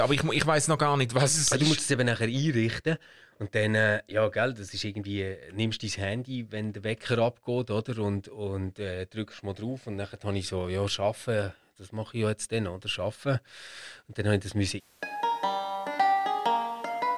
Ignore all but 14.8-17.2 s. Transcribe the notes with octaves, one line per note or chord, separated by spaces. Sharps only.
G#5
A#4
G3
D4
G4
G#4
A#3
F5
B4